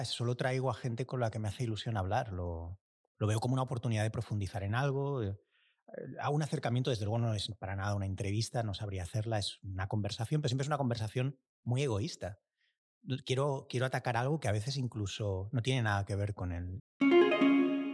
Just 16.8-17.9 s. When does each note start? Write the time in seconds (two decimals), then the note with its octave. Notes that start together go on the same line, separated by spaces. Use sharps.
17.01 C#4
17.11 F4
17.21 G#4
17.31 D#5
17.41 C#4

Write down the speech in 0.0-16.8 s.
Solo traigo a gente con la que me hace ilusión hablar. Lo, lo veo como una oportunidad de profundizar en algo. Eh, a un acercamiento, desde luego, no es para nada una entrevista, no sabría hacerla, es una conversación, pero siempre es una conversación muy egoísta quiero, quiero atacar algo que a veces incluso no tiene nada que ver con el,